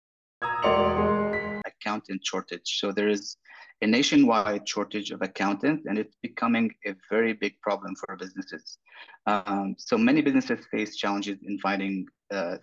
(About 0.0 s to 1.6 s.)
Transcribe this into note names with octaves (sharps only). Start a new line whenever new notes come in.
A#5 D#6 E6 G#6
E1 A#4 D5 C6 C#7 F7
G#3 C6
B6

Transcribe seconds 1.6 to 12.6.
accountant shortage. So there is a nationwide shortage of accountants, and it's becoming a very big problem for businesses. Um, so many businesses face challenges in finding uh,